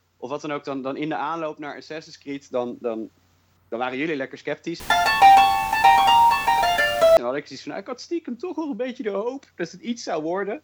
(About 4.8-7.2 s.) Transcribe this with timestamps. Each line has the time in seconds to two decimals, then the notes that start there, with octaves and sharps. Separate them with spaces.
4.90 F5 A5
5.06 A5 C#6
5.22 G5 A#5
5.37 A5 C#6
5.73 A5
5.84 G5 A#5
5.98 C#6
6.07 A#5 D6
6.31 A5 C#6
6.47 G5 A#5
6.58 G5
6.63 F5 A5
6.78 D5 F5
7.01 E5